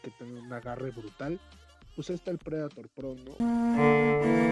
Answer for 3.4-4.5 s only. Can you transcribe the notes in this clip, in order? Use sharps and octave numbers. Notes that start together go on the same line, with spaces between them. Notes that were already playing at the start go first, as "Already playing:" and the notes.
Already playing: A#3
D3
E3 A#3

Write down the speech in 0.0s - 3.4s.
Y que tenga un agarre brutal. Pues está el Predator Pro, ¿no?